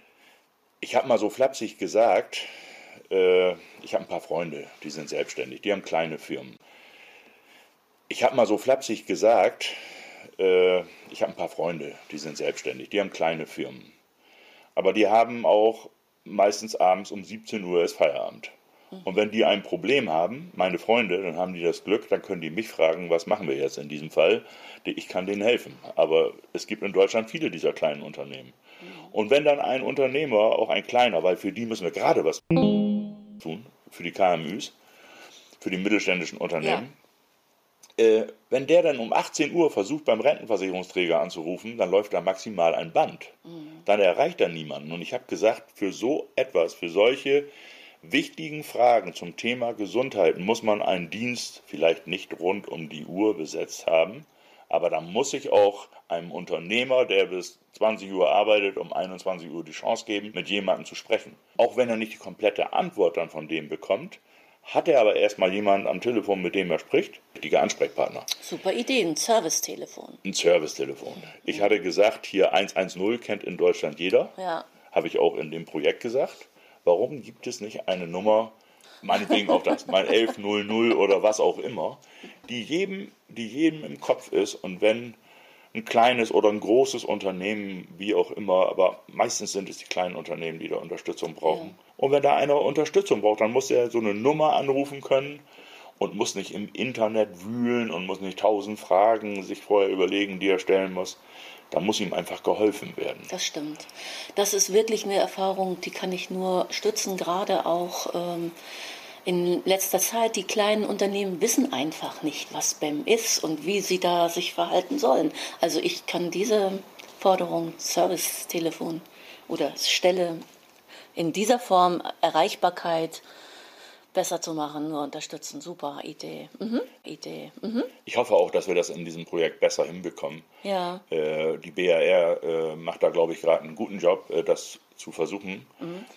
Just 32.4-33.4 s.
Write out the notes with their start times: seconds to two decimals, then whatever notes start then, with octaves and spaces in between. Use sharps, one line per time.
32.51 E3
32.56 C4
32.62 G#3